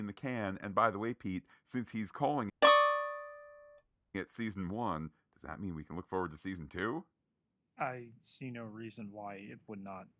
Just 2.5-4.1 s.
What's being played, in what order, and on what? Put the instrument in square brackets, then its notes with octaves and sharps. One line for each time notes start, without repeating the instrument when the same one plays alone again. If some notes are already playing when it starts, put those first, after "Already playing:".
[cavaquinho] D5 C#6 D#6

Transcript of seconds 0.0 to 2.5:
in the can. And by the way, Pete, since he's calling